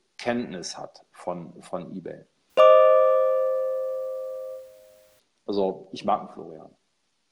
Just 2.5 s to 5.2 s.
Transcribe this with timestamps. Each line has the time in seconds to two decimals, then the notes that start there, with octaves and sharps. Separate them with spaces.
2.57 C5 D#5 D6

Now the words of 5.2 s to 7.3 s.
Also ich mag den Florian.